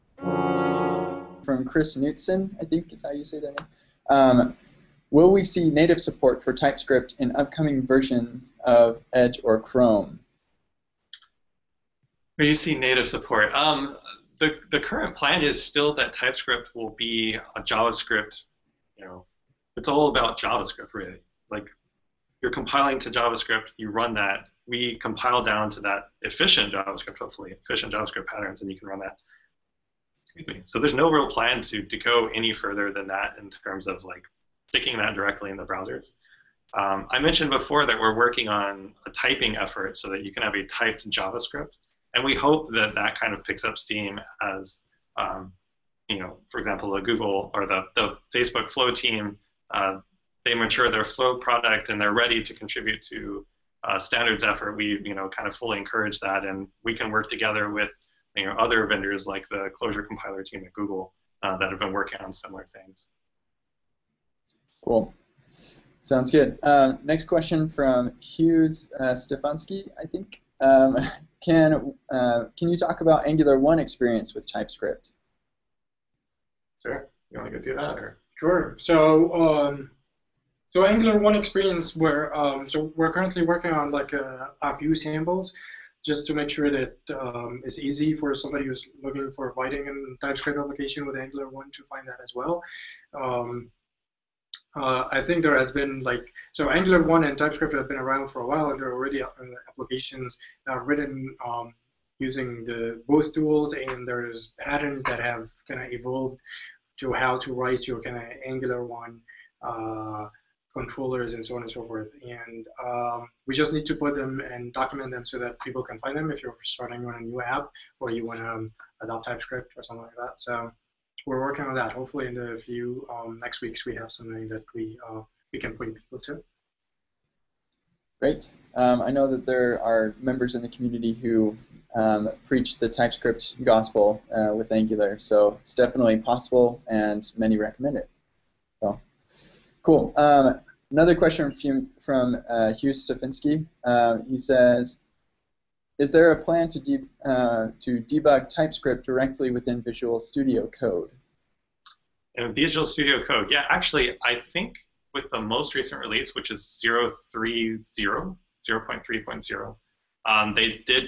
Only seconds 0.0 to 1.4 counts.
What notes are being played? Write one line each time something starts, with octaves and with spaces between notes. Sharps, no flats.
F#2 D3 F3 C#4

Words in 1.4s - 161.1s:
from Chris Knutson, I think is how you say that name. Um, will we see native support for TypeScript in upcoming versions of Edge or Chrome? Will you see native support? Um, the, the current plan is still that TypeScript will be a JavaScript, you know, it's all about JavaScript really. Like you're compiling to JavaScript, you run that, we compile down to that efficient JavaScript, hopefully, efficient JavaScript patterns, and you can run that. Excuse me. So there's no real plan to, to go any further than that in terms of like sticking that directly in the browsers. Um, I mentioned before that we're working on a typing effort so that you can have a typed JavaScript, and we hope that that kind of picks up steam as, um, you know, for example, the Google or the, the Facebook Flow team, uh, they mature their Flow product and they're ready to contribute to uh, standards effort, we you know kind of fully encourage that, and we can work together with you know other vendors like the closure compiler team at Google uh, that have been working on similar things. Cool. Sounds good. Uh, next question from Hughes uh, Stefanski, I think. Um, can uh, can you talk about Angular one experience with TypeScript? Sure. You want to go do that, or? Sure. So um, so Angular one experience where um, so we're currently working on like a, a view samples just to make sure that um, it's easy for somebody who's looking for writing a TypeScript application with Angular 1 to find that as well. Um, uh, I think there has been like, so Angular 1 and TypeScript have been around for a while and there are already uh, applications that are written um, using the both tools and there's patterns that have kind of evolved to how to write your kind of Angular 1 uh, controllers and so on and so forth. And um, we just need to put them and document them so that people can find them if you're starting on a new app or you want to um, adopt TypeScript or something like that. So we're working on that. Hopefully in the few um, next weeks we have something that we uh, we can point people to. Great. Um, I know that there are members in the community who um, preach the TypeScript gospel uh, with Angular, so it's definitely possible, and many recommend it. So Cool. Um, another question from, from uh, Hugh Stefanski. Uh, he says, is there a plan to, de uh, to debug TypeScript directly within Visual Studio Code? In Visual Studio Code, yeah, actually, I think with the most recent release, which is 0.30, 0.3.0, um, they did